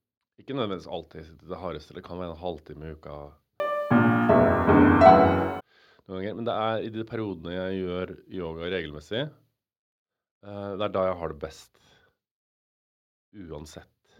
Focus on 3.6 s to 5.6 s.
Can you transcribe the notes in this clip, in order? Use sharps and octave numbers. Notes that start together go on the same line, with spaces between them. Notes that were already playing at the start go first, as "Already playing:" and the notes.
Already playing: D5
A#1 A#2
F#1 E2 B2 E5
F#1 E2 D3
E5
F#1 F#2 E3 F#5